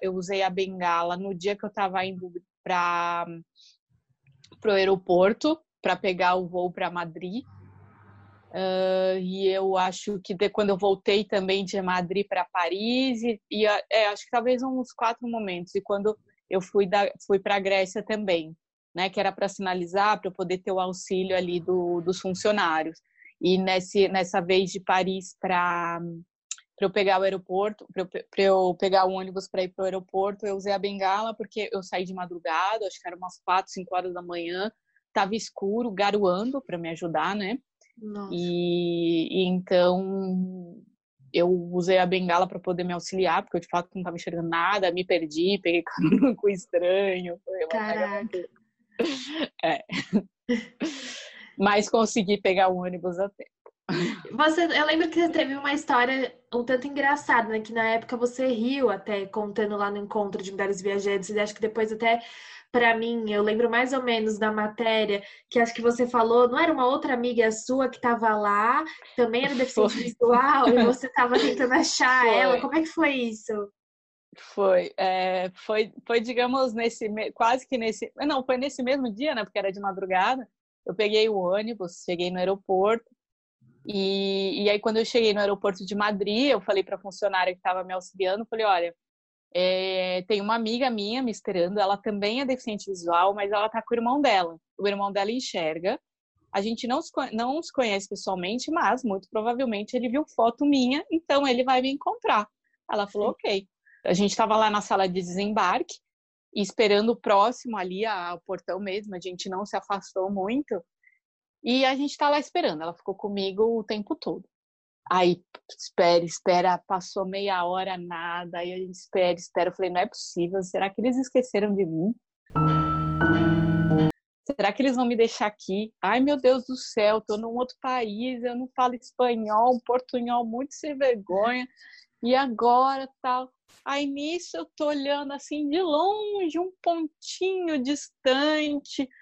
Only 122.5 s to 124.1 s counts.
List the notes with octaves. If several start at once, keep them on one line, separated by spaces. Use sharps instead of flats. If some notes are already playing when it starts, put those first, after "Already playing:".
D#2 D#3 E6
G#2 E3 F#6
D#3